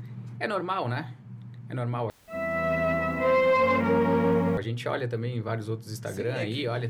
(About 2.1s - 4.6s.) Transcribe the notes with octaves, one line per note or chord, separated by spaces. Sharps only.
E2 E3 G3 C4 E5
C5
G2 F3 A#3 C#4
A#4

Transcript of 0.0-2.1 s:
é normal, né? É normal.